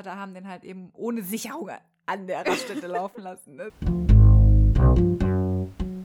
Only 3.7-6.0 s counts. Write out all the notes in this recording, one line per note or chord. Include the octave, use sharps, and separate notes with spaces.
D2 F3
G#1 D#4
B1 C#3
G2 F3
F#2
F#3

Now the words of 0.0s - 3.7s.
Da haben den halt eben ohne Sicherung an der Raststätte laufen lassen. Ne?